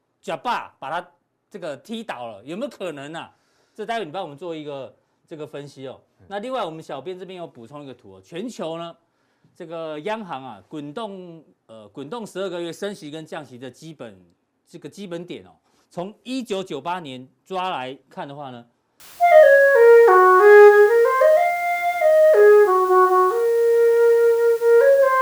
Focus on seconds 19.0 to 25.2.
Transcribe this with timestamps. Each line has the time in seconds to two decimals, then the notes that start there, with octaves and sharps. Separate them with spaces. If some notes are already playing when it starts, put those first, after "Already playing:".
19.20 F5
19.32 D#5
19.43 C#5
19.75 A#4
20.08 F#4
20.40 G#4
20.72 G#4
20.88 A#4
21.05 C5
21.21 D#5
21.37 F5
22.01 D#5
22.34 G#4
22.66 F#4
22.88 F#4
23.09 F#4
23.31 A#4
24.60 A#4
24.81 C#5
24.97 C#5
25.03 C5